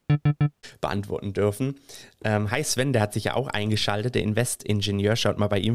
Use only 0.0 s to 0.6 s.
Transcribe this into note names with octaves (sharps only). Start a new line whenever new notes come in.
D3
D3
D3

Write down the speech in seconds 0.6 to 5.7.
beantworten dürfen. Ähm, hi Sven, der hat sich ja auch eingeschaltet, der Invest-Ingenieur, schaut mal bei ihm